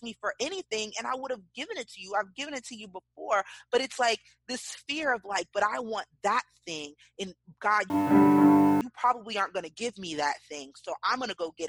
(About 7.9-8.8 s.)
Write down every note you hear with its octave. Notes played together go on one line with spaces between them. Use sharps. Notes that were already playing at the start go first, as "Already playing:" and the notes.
Already playing: G2
D3 G3
G2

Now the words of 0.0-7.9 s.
me for anything and I would have given it to you. I've given it to you before. But it's like this fear of like, but I want that thing. And God,